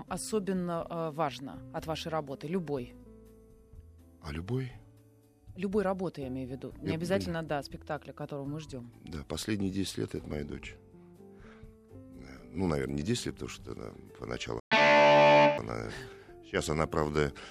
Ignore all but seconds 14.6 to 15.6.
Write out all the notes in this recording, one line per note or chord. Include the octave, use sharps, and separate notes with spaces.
A3 D4